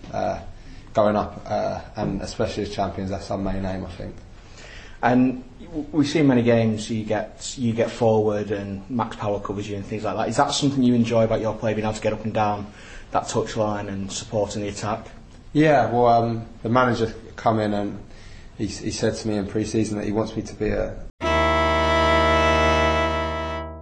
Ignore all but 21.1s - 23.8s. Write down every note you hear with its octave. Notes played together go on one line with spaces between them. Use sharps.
D#2 E4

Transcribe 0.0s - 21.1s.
Uh, going up uh, and especially as champions, that's our main aim, I think. And w- we've seen many games you get you get forward and Max Power covers you and things like that. Is that something you enjoy about your play, being able to get up and down that touchline and supporting the attack? Yeah, well, um, the manager come in and he, he said to me in pre-season that he wants me to be a